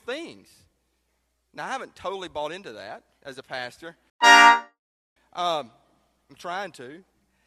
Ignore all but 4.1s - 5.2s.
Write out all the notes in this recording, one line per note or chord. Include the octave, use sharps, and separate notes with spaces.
A#3 D4 G4 A#5